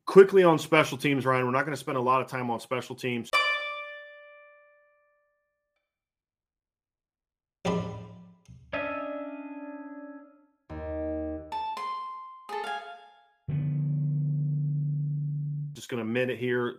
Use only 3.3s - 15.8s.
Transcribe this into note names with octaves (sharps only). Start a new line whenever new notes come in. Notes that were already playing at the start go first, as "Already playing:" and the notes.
D5 D6
A1 F2 G#2 D5 B5
C#4 D4 D#5 E5
D#2
A5
C6
G#4 A4
F5 G#5
D3 D#3 F3 B3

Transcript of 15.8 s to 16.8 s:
Just going to minute here.